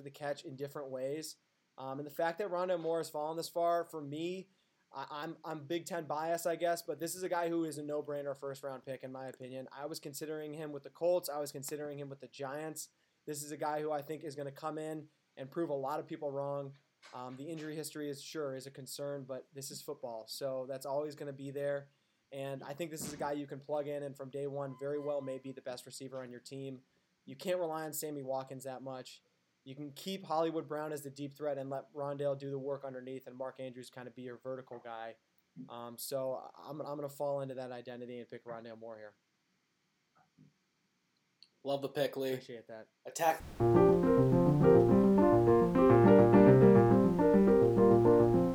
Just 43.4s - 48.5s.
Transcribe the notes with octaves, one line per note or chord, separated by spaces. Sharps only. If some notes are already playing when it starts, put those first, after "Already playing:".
A#2
F3 D4 G4
F3
C4 A#4
C3
F3 C4
D3
F3 C4 G4 A#4
A#2
G3 C4
G3
D4 F4
A#2
A#3 F4
F3
C4 G4
A#2
G3 D4 A#4
A#2
G3 A#3 D4
C3
G3 A#3
A#2
G3 C4
F3
D4 A#4
G3
C4 G4 A#4
A#2
G3 A#3 F4 A#4
A#2
A#3 D4 F4 A#4
A#2
F3 C4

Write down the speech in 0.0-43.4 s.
the catch in different ways. Um, and the fact that Rondale Moore has fallen this far, for me, I, I'm I'm Big Ten bias, I guess, but this is a guy who is a no-brainer first round pick in my opinion. I was considering him with the Colts. I was considering him with the Giants. This is a guy who I think is going to come in and prove a lot of people wrong. Um, the injury history is sure is a concern, but this is football, so that's always going to be there. And I think this is a guy you can plug in, and from day one, very well may be the best receiver on your team. You can't rely on Sammy Watkins that much. You can keep Hollywood Brown as the deep threat and let Rondale do the work underneath, and Mark Andrews kind of be your vertical guy. Um, so I'm, I'm going to fall into that identity and pick Rondale Moore here. love the pick, Lee. Appreciate that. attack